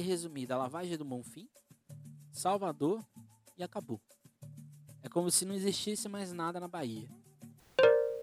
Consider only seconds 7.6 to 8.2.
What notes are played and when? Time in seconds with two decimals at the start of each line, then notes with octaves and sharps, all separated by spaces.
7.79 C5
7.83 A#4 D5